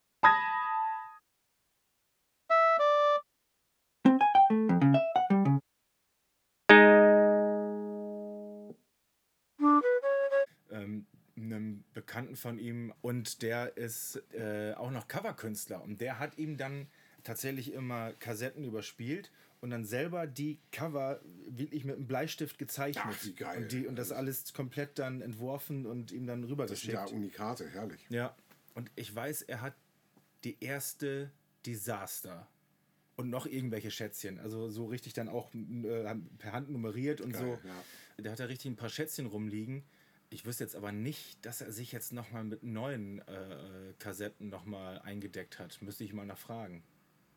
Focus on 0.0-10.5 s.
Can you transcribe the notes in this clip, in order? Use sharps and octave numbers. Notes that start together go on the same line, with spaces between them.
A5 B5 D#6 G#6 A#6
E5
D5
C4
G#5
G5
A3
F2
C#3
E5
F#5
G3
C#3
G#3 D#4
D4
B4
C#5
C#5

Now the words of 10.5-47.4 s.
ähm, einem Bekannten von ihm und der ist äh, auch noch Coverkünstler und der hat ihm dann tatsächlich immer Kassetten überspielt und dann selber die Cover wirklich mit einem Bleistift gezeichnet. Ach, wie geil. Und, die, und das alles komplett dann entworfen und ihm dann Das sind rübergeschickt. ja Unikate, herrlich. Ja, und ich weiß, er hat die erste Disaster und noch irgendwelche Schätzchen. Also so richtig dann auch äh, per Hand nummeriert und Geil, so. ja. Da hat er richtig ein paar Schätzchen rumliegen. Ich wüsste jetzt aber nicht, dass er sich jetzt nochmal mit neuen äh, Kassetten nochmal eingedeckt hat. Müsste ich mal nachfragen.